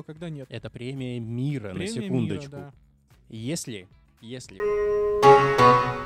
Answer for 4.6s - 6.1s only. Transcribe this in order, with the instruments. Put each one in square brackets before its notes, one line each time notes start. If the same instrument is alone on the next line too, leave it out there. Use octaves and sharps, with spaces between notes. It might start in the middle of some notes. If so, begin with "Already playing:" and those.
Already playing: [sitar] G#3
[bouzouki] C#3 C#4 [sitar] F#3
[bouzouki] B2 B3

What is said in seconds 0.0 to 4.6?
когда нет. Это премия мира, на секундочку. Если если